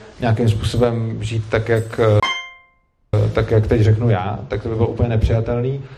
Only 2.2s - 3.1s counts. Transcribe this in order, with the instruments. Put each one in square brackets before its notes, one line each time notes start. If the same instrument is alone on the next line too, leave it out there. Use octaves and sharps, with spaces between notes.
[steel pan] C6